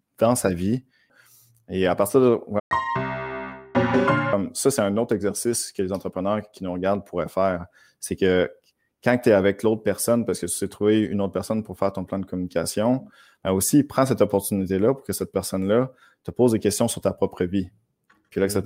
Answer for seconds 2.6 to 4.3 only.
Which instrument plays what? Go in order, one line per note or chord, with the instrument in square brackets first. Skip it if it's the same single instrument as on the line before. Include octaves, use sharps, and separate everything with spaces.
[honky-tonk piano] A#5 C6 A#6
C2
F2 A#2 F#3 B3
F#3 G3 B3 C#4
A#2 D3 C#5 C6 F6 C7